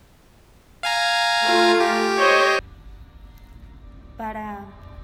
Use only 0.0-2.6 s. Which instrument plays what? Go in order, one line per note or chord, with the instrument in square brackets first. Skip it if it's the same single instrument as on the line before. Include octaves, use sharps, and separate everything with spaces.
[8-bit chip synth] F5 G#5 A#5
[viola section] A3 F4
[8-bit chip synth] G4
[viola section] C5 C#5 D#5